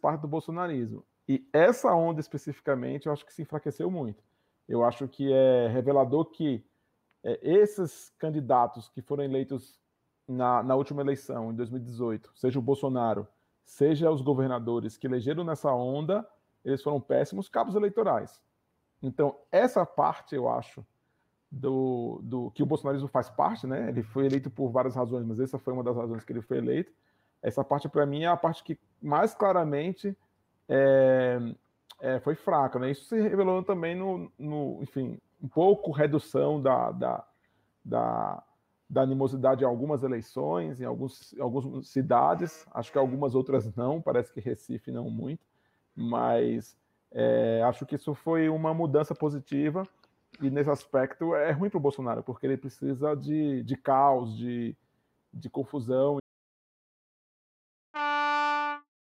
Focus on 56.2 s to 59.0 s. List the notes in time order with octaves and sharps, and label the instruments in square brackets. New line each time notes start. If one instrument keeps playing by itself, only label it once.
[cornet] D4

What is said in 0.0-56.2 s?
parte do bolsonarismo. E essa onda especificamente, eu acho que se enfraqueceu muito. Eu acho que é revelador que é, esses candidatos que foram eleitos na, na última eleição, em 2018, seja o Bolsonaro, seja os governadores que elegeram nessa onda, eles foram péssimos cabos eleitorais. Então, essa parte, eu acho, do, do que o bolsonarismo faz parte, né? Ele foi eleito por várias razões, mas essa foi uma das razões que ele foi eleito. Essa parte, para mim, é a parte que mais claramente é, é, foi fraca, né? Isso se revelou também no, no enfim, um pouco redução da, da, da, da animosidade em algumas eleições, em, alguns, em algumas cidades, acho que algumas outras não, parece que Recife não muito, mas é, acho que isso foi uma mudança positiva. E nesse aspecto é ruim para o Bolsonaro, porque ele precisa de, de caos, de, de confusão